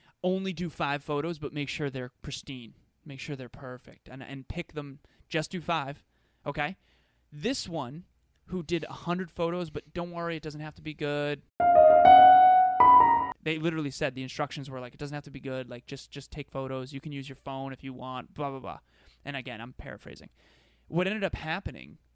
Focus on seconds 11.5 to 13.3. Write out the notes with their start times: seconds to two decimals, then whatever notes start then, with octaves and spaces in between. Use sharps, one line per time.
11.60 F5
11.75 D#5
11.90 F5
12.05 F#5
12.80 B5
13.00 A#5